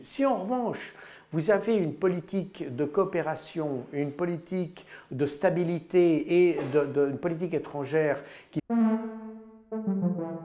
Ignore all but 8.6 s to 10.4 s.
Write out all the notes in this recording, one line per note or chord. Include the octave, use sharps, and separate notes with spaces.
A#3
A3
A3
G3
F3
E3